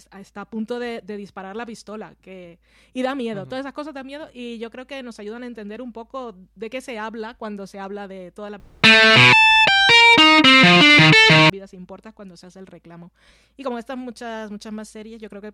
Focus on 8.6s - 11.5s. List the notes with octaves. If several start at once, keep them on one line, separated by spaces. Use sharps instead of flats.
A3
B2
A5
G5
A#4
D#4
C4
F3
D4
D#3
A4
D#3